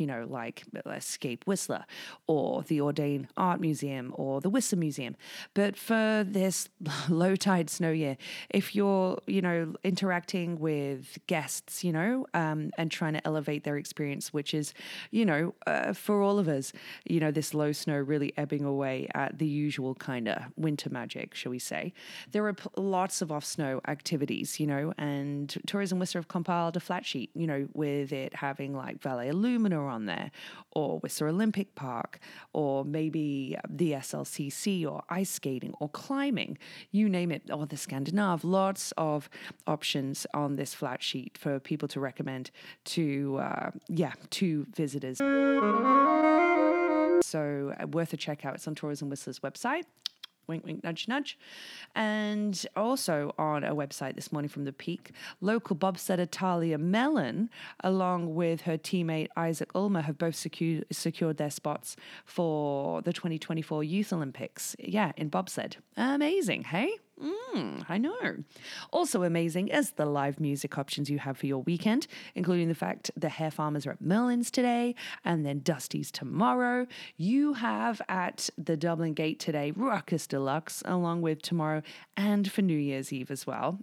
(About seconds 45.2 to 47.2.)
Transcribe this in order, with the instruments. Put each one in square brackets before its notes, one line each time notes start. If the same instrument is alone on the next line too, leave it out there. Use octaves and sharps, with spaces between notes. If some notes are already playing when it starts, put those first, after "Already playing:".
Already playing: [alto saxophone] C#4 [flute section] C#5
[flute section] A#4
[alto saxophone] G#3 [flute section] C#6
[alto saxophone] A#3
[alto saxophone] C4 [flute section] C#6
[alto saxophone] C#4
[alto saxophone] D#4 [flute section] F5
[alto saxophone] D#4
[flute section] F5
[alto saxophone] F4
[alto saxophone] D#4 [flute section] C5
[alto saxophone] F4
[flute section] C5
[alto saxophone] D#4
[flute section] F4